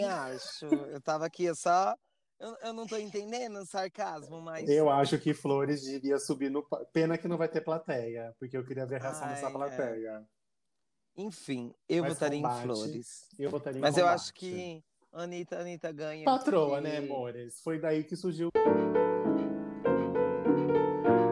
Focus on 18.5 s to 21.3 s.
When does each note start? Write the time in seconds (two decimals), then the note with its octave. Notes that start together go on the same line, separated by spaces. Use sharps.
18.55 A4
18.65 A2 F#3 A3 D4 A#4
18.94 A4 B4
19.25 D#3 G#3 C#4 E4
19.84 F2 C#3 F#3 A#3 A#4 C5
20.15 A4 B4
20.45 D3 F#3 B3 A#4
20.69 A#4
20.75 A4
21.04 A#2 F#3 A#3 D4 F4 A#4